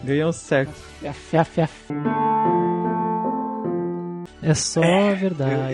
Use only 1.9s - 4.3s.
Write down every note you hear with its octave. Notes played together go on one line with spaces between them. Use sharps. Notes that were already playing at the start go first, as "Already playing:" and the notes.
Already playing: D3
A3
F3
A3
C4
F3